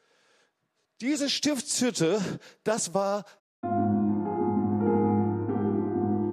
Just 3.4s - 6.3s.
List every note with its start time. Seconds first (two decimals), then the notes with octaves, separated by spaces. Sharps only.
3.63 G#2 F4
3.78 G#2
3.94 G#2
4.09 F3
4.25 F3 G#4
4.40 G#2
4.56 G#2
4.71 F3
4.80 A#4
4.86 G#2 G#4
5.02 G#2
5.18 F3
5.33 F3
5.48 G#2 G4
5.64 F3
5.79 F3
5.95 G#2
6.10 F3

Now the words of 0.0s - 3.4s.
Diese Stiftshütte, das war